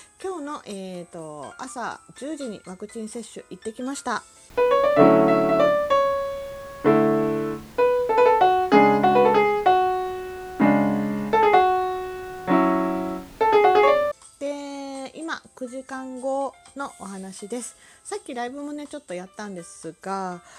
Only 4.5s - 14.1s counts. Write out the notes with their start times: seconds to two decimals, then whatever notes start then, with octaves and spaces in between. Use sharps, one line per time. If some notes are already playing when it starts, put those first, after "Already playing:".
4.57 B4
4.71 C#5
4.84 D5
4.96 D3 F#3 A3 C#4 E4 E5
5.28 E5
5.49 E5
5.59 D5
5.90 C#5
6.84 D3 A3 E4
7.78 B4
8.09 A4
8.18 B4
8.26 A4
8.41 F#4
8.72 C#3 G#3 D4 G#4
9.03 F#4
9.15 B4
9.25 A4
9.34 G#4
9.66 F#4
10.59 C#3 G#3 D4
11.33 A4
11.43 G#4
11.53 F#4
12.47 F#3 C#4 E4
13.41 A4
13.53 G#4
13.64 F#4
13.75 G#4
13.83 C#5
13.87 D5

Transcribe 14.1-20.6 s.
で今9時間後のお話です。さっきライブもねちょっとやったんですが、